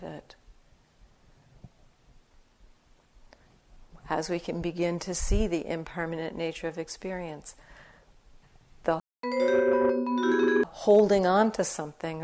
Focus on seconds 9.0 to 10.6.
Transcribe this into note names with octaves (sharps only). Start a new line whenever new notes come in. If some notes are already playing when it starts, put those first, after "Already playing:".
B3 B4
C5
F#4 C#5
G4
B3
B3
B3
B3
F#4
E4 G4
G#4
B3 G4
G#4